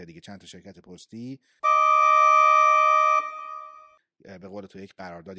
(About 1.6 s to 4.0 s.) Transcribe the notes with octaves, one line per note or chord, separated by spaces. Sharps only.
D#5 D6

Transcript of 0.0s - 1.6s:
دیگه چند تا شرکت پستی